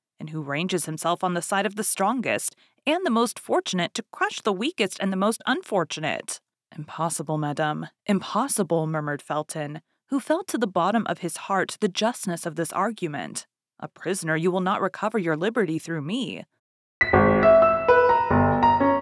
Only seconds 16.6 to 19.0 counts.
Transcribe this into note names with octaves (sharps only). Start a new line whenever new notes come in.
B6
G#1
E5
E6
B4
A#5
G1
A#5
C#4